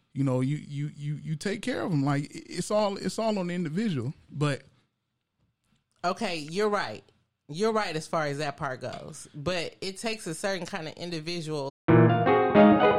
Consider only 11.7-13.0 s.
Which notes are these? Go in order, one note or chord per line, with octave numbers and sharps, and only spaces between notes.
A#2 E3
F5
C4 F#4 G#4
G#3 D#4 G#4 C#5 D#5 F5
G#4 B4 D#5 F#5